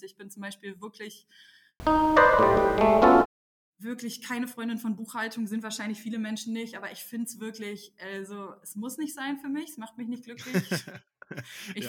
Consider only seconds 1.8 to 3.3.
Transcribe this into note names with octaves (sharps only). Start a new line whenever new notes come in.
D#4
B4 C5 D5 D#5
A2 G3
G3
G#3 A3
B3 C#4 F4 F#4 A4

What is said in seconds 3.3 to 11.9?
wirklich keine Freundin von Buchhaltung, sind wahrscheinlich viele Menschen nicht, aber ich finde es wirklich, also es muss nicht sein für mich, es macht mich nicht glücklich. ich ja.